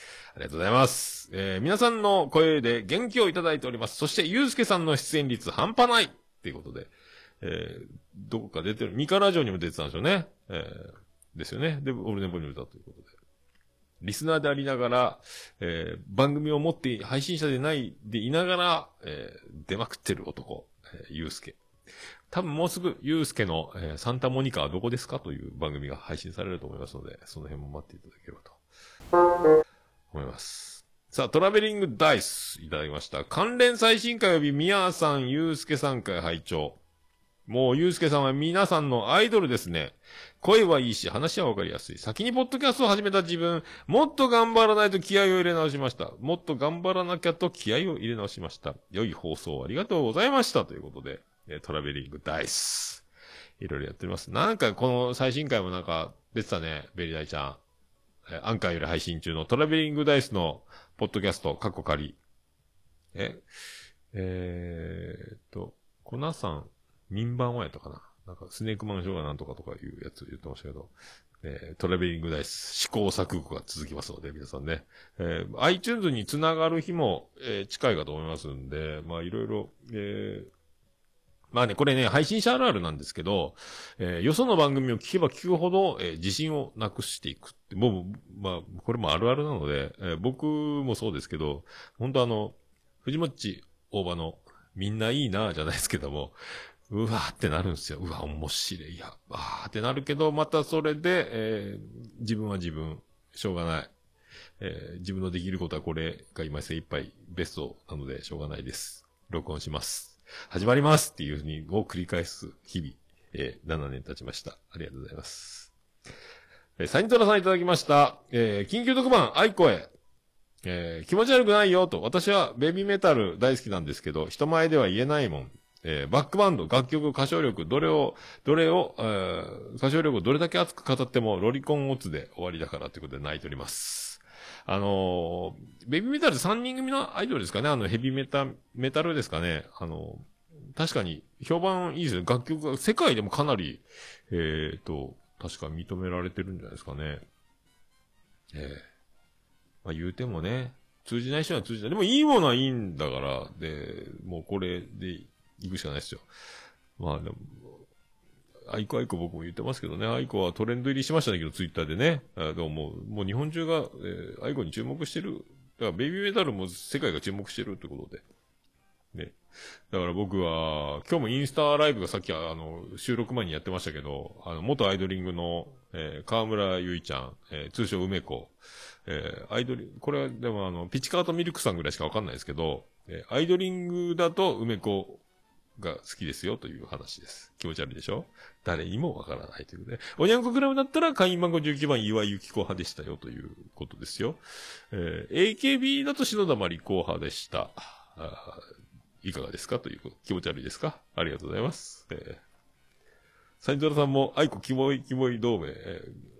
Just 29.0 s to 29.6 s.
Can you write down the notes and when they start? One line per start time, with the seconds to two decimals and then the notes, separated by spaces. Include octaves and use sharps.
29.13 F3
29.44 D#3